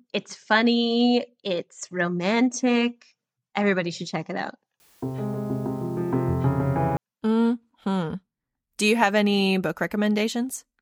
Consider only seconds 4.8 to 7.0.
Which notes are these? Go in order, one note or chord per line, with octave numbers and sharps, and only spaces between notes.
C3
G#3
G#3
C3
C3
F3
F3
C3
F2
C#3
C#3
E3